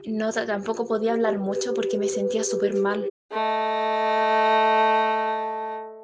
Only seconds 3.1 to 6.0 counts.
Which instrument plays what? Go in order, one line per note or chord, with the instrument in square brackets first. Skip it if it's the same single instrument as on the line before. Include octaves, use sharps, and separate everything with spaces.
[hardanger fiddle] A3 D#5